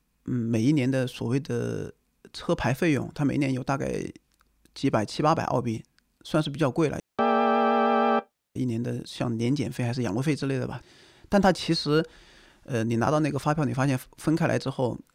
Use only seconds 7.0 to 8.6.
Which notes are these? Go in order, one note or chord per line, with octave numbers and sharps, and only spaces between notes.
A#3 G#4 D5 E5 G5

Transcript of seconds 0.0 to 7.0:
嗯，每一年的所谓的车牌费用，它每年有大概几百七八百澳币，算是比较贵了。